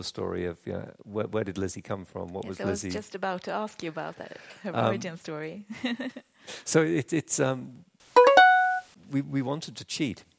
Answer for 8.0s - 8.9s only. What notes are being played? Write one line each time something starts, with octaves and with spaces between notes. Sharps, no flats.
B4
C#5
F#5